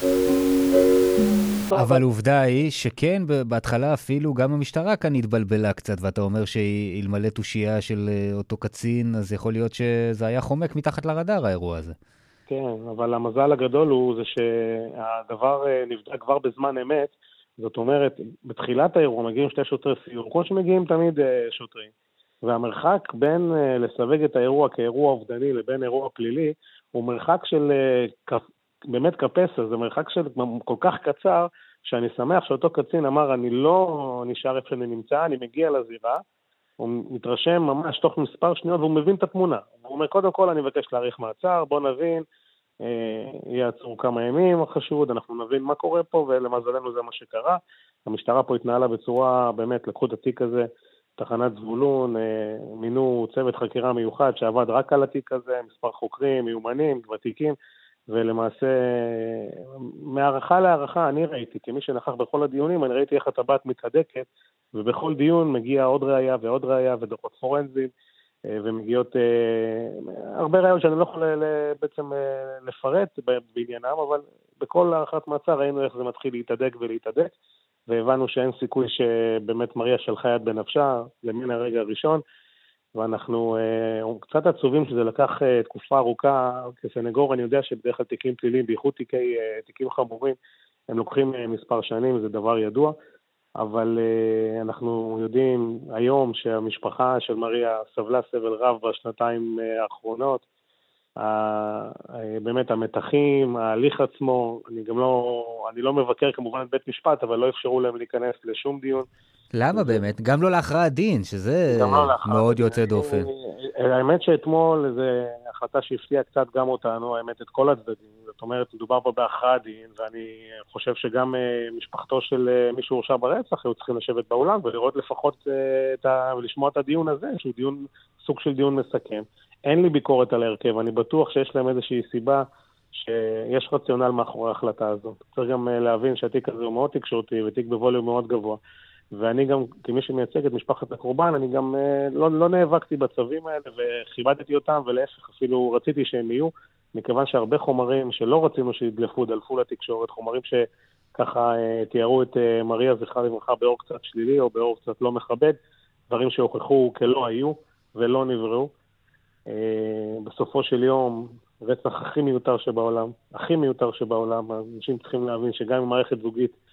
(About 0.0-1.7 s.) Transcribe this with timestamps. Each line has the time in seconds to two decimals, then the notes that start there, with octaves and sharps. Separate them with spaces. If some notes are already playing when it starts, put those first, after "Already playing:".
Already playing: C#4 F#4 A#4 C#5
0.27 C#4
0.72 F#4 A#4 C#5
1.17 G#3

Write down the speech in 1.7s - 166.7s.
אבל, אבל עובדה היא שכן, בהתחלה אפילו גם המשטרה כאן התבלבלה קצת, ואתה אומר שאלמלא תושייה של אה, אותו קצין, אז יכול להיות שזה היה חומק מתחת לרדאר, האירוע הזה. כן, אבל המזל הגדול הוא זה שהדבר אה, נבדק כבר בזמן אמת. זאת אומרת, בתחילת האירוע מגיעים שתי שוטרי סיור, כמו שמגיעים תמיד אה, שוטרים. והמרחק בין uh, לסווג את האירוע כאירוע אובדני לבין אירוע פלילי הוא מרחק של uh, באמת כפסע, זה מרחק של כל כך קצר, שאני שמח שאותו קצין אמר, אני לא נשאר איפה שאני נמצא, אני מגיע לזירה, הוא מתרשם ממש תוך מספר שניות והוא מבין את התמונה. הוא אומר, קודם כל אני מבקש להאריך מעצר, בוא נבין, אה, יעצרו כמה ימים החשוד, אנחנו נבין מה קורה פה, ולמזלנו זה מה שקרה. המשטרה פה התנהלה בצורה, באמת, לקחו את התיק הזה תחנת זבולון, אה, מינו צוות חקירה מיוחד שעבד רק על התיק הזה, מספר חוקרים, מיומנים, ותיקים, ולמעשה, מהערכה להערכה, אני ראיתי, כמי שנכח בכל הדיונים, אני ראיתי איך הטבעת מתהדקת, ובכל דיון מגיע עוד ראייה ועוד ראייה ודוחות פורנזיים, אה, ומגיעות אה, הרבה ראיות שאני לא יכול בעצם לפרט בעניינם, אבל בכל הארכת מעצר ראינו איך זה מתחיל להתהדק ולהתהדק. והבנו שאין סיכוי שבאמת מריה שלחה יד בנפשה, למן הרגע הראשון, ואנחנו אה, קצת עצובים שזה לקח אה, תקופה ארוכה. כסנגור אני יודע שבדרך כלל תיקים פליליים, בייחוד תיקי, אה, תיקים חמורים, הם לוקחים אה, מספר שנים, זה דבר ידוע. אבל uh, אנחנו יודעים היום שהמשפחה של מריה סבלה סבל רב בשנתיים uh, האחרונות. Uh, באמת המתחים, ההליך עצמו, אני גם לא, אני לא מבקר כמובן את בית משפט, אבל לא אפשרו להם להיכנס לשום דיון. למה באמת? גם לא להכרעת דין, שזה לא מאוד יוצא דופן. האמת שאתמול זו החלטה שהפתיעה קצת גם אותנו, האמת, את כל הצדדים. זאת אומרת, מדובר פה בהכרעת דין, ואני חושב שגם אה, משפחתו של אה, מי שהורשע ברצח היו צריכים לשבת באולם ולראות לפחות אה, את ה... ולשמוע את הדיון הזה, שהוא דיון, סוג של דיון מסכם. אין לי ביקורת על ההרכב, אני בטוח שיש להם איזושהי סיבה שיש רציונל מאחורי ההחלטה הזאת. צריך גם להבין שהתיק הזה הוא מאוד תקשורתי ותיק בווליום מאוד גבוה. ואני גם, כמי שמייצג את משפחת הקורבן, אני גם אה, לא, לא נאבקתי בצווים האלה וכיבדתי אותם, ולהפך, אפילו רציתי שהם יהיו, מכיוון שהרבה חומרים שלא רצינו שידלפו, דלפו לתקשורת, חומרים שככה אה, תיארו את אה, מריה זכרה לברכה באור קצת שלילי או באור קצת לא מכבד, דברים שהוכחו כלא היו ולא נבראו. בסופו של יום, רצח הכי מיותר שבעולם, הכי מיותר שבעולם, אנשים צריכים להבין שגם אם מערכת זוגית